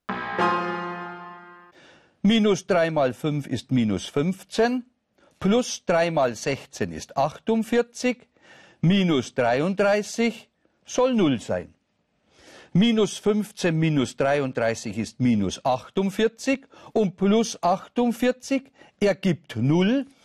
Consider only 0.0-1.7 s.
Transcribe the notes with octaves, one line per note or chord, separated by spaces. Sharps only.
B1
F3 F4 G#5 C6 D#6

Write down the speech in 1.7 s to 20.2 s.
minus 3 mal 5 ist minus 15 plus 3 mal 16 ist 48 minus 33 soll 0 sein. Minus 15 minus 33 ist minus 48 und plus 48 ergibt 0